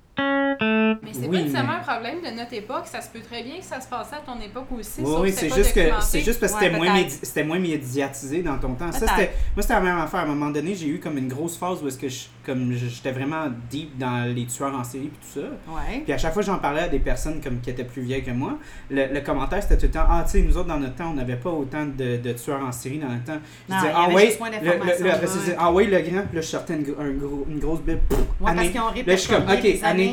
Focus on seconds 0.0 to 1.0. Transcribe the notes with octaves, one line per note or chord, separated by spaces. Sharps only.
C#4
A3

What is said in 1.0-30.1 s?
Mais c'est Oui, pas nécessairement mais- un problème de notre époque, ça se peut très bien que ça se passait à ton époque aussi. Oui, c'est pas juste que documenté. c'est juste parce que Ouais, c'était moins, peut-être. médi- c'était moins médiatisé dans ton temps. Ça, Peut-être. c'était, moi, c'était la même affaire. À un moment donné, j'ai eu comme une grosse phase où est-ce que je, comme j'étais vraiment deep dans les tueurs en série et tout ça. Ouais. Puis à chaque fois j'en parlais à des personnes comme qui étaient plus vieilles que moi, le, le commentaire c'était tout le temps Ah, tu sais, nous autres dans notre temps, on n'avait pas autant de, de tueurs en série dans notre temps. Je disais Ah, ouais. dire, ah, ouais, le grand. Puis là, je sortais une, un gros, une grosse bible. Pff, Ouais, parce année- ont Là, je suis comme, OK, années années.